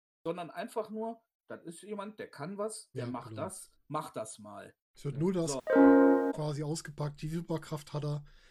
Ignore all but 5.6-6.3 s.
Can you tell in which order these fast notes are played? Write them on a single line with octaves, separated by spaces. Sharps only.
D#5 C5 A#4 C#4 F4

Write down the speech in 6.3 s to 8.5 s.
quasi ausgepackt, die Superkraft hat er,